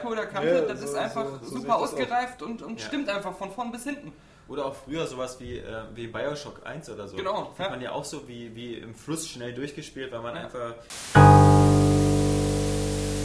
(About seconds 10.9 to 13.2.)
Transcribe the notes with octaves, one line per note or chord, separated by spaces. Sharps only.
G1 D#4 G#5 F#6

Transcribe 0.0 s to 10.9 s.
Ecke oder Kante, Ja, das so- ist einfach so- so super ausgereift und, und Ja. stimmt einfach von vorn bis hinten. Oder auch früher sowas wie, äh, wie Bioshock 1 oder so. Genau, Das hat man ja auch so wie, wie im Fluss schnell durchgespielt, weil man Ja. einfach,